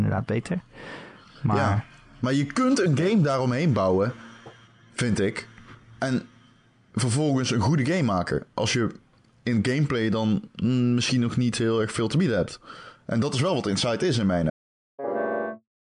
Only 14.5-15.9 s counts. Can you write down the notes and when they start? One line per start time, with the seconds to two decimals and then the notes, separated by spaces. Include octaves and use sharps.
14.99 C#3
15.03 A#2
15.07 G2
15.11 A3